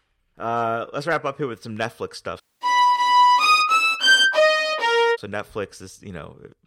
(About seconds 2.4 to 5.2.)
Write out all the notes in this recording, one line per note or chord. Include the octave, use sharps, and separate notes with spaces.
B5
B5
D#6
E6
G6
D#5
A#4